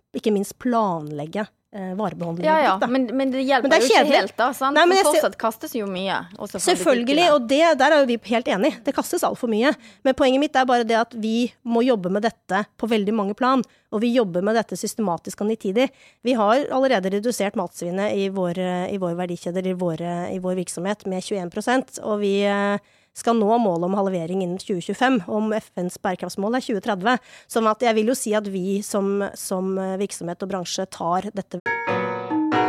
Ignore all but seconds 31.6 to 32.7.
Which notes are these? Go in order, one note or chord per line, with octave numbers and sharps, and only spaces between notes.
A#4 G#6 C#7
A#2 F#3 B3
D#4 A5
B2 G#4 A#4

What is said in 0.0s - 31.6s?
ikke minst planlegge eh, varebeholdningen. Ja, ja, men, men det hjelper Men det jo ikke kjedelig. helt, da. Sant? Nei, men fortsatt kastes jo mye. Selvfølgelig, og det, der er jo vi helt enig. Det kastes altfor mye. Men poenget mitt er bare det at vi må jobbe med dette på veldig mange plan. Og vi jobber med dette systematisk og nitidig. Vi har allerede redusert matsvinnet i vår, i vår verdikjeder, i, våre, i vår virksomhet, med 21% og vi eh, skal nå målet om halvering innen 2025, om FNs bærekraftsmål er 2030. Sånn at jeg vil jo si at vi som, som virksomhet og bransje tar dette